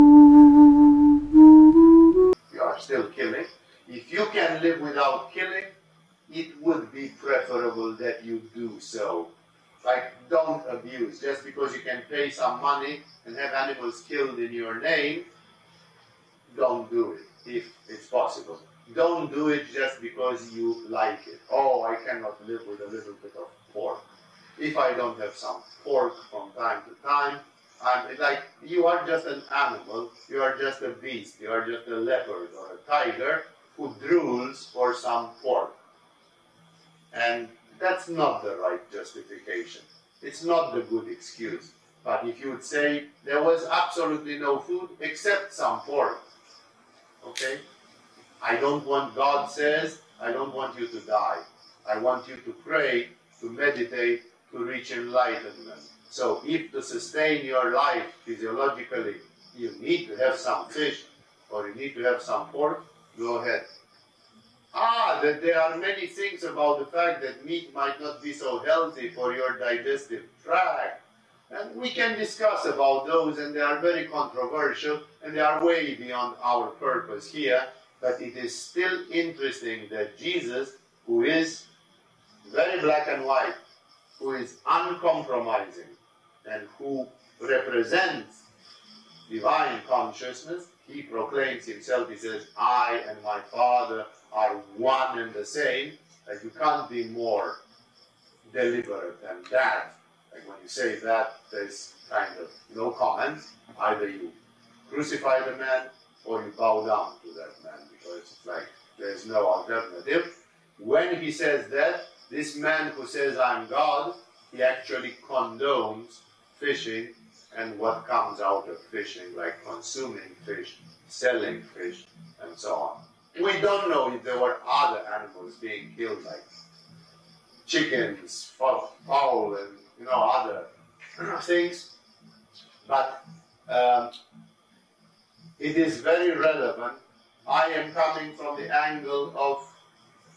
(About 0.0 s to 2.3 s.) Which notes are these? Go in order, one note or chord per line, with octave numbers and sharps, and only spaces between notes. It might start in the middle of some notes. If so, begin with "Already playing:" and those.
Already playing: D4
D#4
E4
F#4